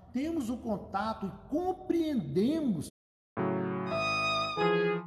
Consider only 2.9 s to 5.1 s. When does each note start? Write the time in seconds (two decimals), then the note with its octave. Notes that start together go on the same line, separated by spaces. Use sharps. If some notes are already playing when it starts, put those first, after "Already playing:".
3.37 A2 C#3 F#3
3.91 G#1 E5 D#6
4.57 E3 F3 G#4